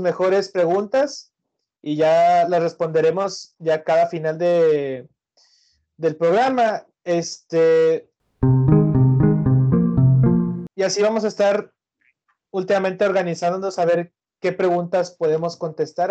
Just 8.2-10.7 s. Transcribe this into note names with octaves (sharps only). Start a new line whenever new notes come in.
C3
D#3 G#3
C3
D#3 G#3
C3
F3 A#3
C3
F3 A#3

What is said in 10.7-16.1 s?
y así vamos a estar últimamente organizándonos a ver qué preguntas podemos contestar